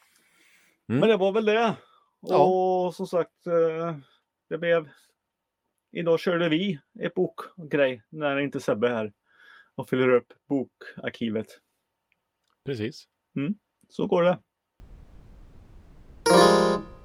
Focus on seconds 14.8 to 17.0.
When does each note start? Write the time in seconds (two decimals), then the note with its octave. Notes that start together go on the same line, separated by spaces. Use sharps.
16.26 A#4
16.30 F3
16.34 G3
16.37 F4
16.41 G#3